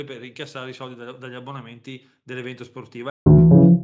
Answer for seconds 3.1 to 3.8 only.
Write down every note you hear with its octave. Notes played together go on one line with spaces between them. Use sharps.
D2 D#3
E3
C#3 E3 F3
F3